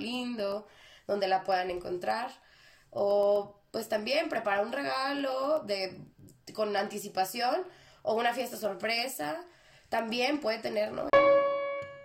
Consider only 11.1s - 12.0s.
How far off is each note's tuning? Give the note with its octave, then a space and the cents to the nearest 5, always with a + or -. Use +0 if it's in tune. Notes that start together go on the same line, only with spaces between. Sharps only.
C#5 +20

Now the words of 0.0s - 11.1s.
lindo donde la puedan encontrar o pues también preparar un regalo de con anticipación o una fiesta sorpresa, también puede tener ¿no?